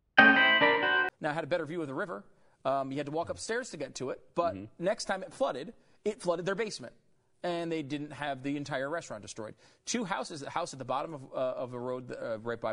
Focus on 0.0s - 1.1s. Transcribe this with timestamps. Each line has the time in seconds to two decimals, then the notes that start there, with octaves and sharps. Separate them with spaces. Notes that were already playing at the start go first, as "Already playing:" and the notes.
0.18 G#3 A3 C#4 D#5 G5
0.36 E4 C5 B5
0.61 D4 A#4 D5 B5
0.83 F#4 C5